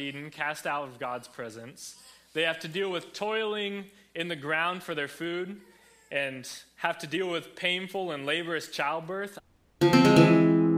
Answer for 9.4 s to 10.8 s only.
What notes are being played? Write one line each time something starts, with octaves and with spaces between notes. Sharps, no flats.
F3
C4
G#3
E3